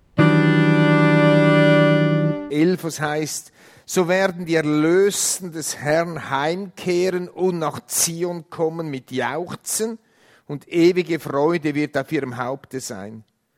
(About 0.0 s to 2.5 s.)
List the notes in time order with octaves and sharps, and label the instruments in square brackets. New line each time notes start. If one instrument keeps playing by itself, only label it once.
[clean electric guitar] D#3 E3 F#3 [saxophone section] G3 D4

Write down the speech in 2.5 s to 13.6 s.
11, was heißt, so werden die Erlösten des Herrn heimkehren und nach Zion kommen mit Jauchzen und ewige Freude wird auf ihrem Haupte sein.